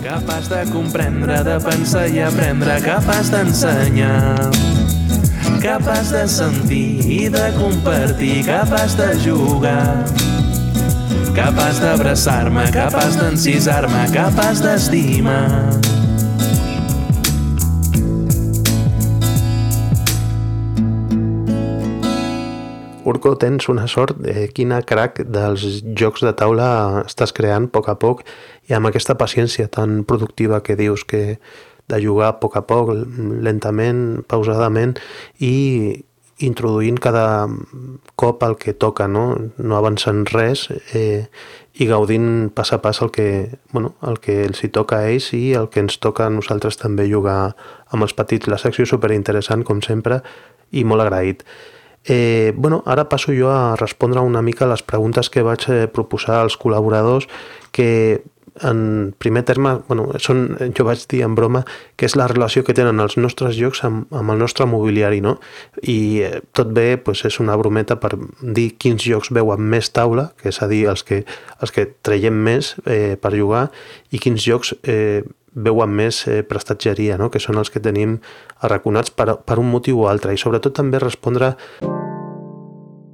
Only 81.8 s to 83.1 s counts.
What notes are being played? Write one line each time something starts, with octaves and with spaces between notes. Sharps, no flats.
D3 F3 G#3 D4 G4 C5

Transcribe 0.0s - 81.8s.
Capaç de comprendre, de pensar i aprendre, capaç d'ensenyar. Capaç de sentir i de compartir, capaç de jugar. Capaç d'abraçar-me, capaç d'encisar-me, capaç d'estimar. Urco, tens una sort, eh, quina crac dels jocs de taula estàs creant a poc a poc i amb aquesta paciència tan productiva que dius que de jugar a poc a poc, lentament, pausadament i introduint cada cop el que toca, no, no avançant res eh, i gaudint pas a pas el que, bueno, el que els hi toca a ells i el que ens toca a nosaltres també jugar amb els petits. La secció superinteressant, com sempre, i molt agraït. Eh, bueno, ara passo jo a respondre una mica les preguntes que vaig eh, proposar als col·laboradors que en primer terme, bueno, són, jo vaig dir en broma, que és la relació que tenen els nostres jocs amb, amb el nostre mobiliari, no? I eh, tot bé, doncs és una brometa per dir quins jocs veuen més taula, que és a dir, els que, els que traiem més eh, per jugar, i quins jocs eh, veuen més eh, prestatgeria, no? que són els que tenim arraconats per, per un motiu o altre, i sobretot també respondre a